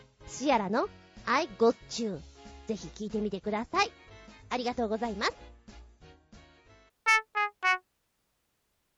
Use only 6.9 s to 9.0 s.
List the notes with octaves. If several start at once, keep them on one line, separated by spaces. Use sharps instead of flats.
A4
G#4
F#4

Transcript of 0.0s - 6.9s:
シアラの I got you。ぜひ聞いてみてください。ありがとうございます。